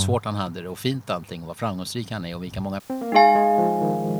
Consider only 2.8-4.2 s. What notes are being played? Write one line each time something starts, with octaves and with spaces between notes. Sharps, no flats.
C4
A#3
G#3 D#4 G#4 F5 G#5
G#3
F3
D#3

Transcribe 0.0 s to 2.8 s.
svårt han hade det och fint allting och vad framgångsrik han är och vilka många